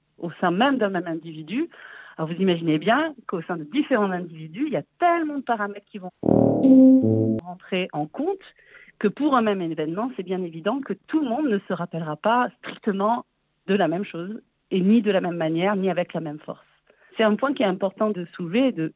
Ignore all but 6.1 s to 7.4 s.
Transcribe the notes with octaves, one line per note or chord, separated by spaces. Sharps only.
D#1
C4
A2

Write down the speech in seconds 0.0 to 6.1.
au sein même d'un même individu, alors vous imaginez bien qu'au sein de différents individus, il y a tellement de paramètres qui vont